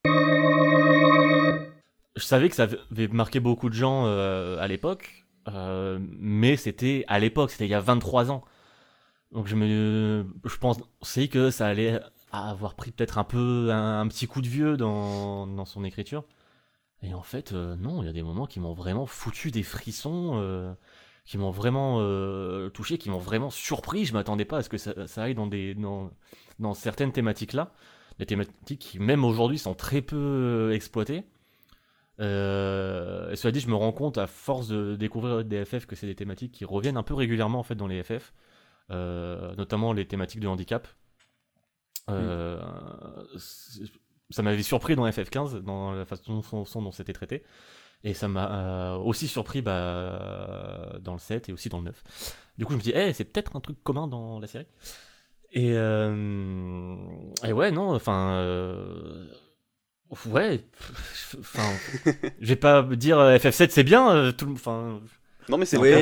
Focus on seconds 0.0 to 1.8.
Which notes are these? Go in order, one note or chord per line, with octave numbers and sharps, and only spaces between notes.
D#3 D4 C5 D#5 C#6 A#6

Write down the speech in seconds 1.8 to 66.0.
Je savais que ça avait marqué beaucoup de gens euh, à l'époque, euh, mais c'était à l'époque, c'était il y a 23 ans. Donc je me, je pensais que ça allait avoir pris peut-être un peu un, petit coup de vieux dans, dans son écriture. Et en fait, euh, non, il y a des moments qui m'ont vraiment foutu des frissons, euh, qui m'ont vraiment euh, touché, qui m'ont vraiment surpris. Je m'attendais pas à ce que ça, aille dans, des, dans, dans certaines thématiques-là. Des thématiques qui, même aujourd'hui, sont très peu exploitées. Et cela dit, je me rends compte, à force de découvrir des FF, que c'est des thématiques qui reviennent un peu régulièrement en fait dans les FF, notamment les thématiques de handicap. Euh, c'est- ça m'avait surpris dans FF15, dans la façon dont c'était traité. Et ça m'a euh, aussi surpris bah, dans le 7 et aussi dans le 9. Du coup, je me dis, eh, c'est peut-être un truc commun dans la série. Et, euh, et ouais, non, enfin. euh, ouais. Enfin. je vais pas dire euh, FF7 c'est bien. tout le- Enfin. Non, mais c'est Oui, bien.